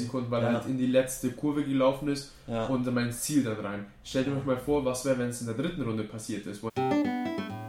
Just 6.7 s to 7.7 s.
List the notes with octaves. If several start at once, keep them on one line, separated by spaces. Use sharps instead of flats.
C3
D4
B3
E4
A3
A2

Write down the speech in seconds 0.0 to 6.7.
Sekunden, weil ja. er halt in die letzte Kurve gelaufen ist Ja. und dann ins Ziel dann rein. Stellt euch mal vor, was wäre, wenn es in der dritten Runde passiert ist, wo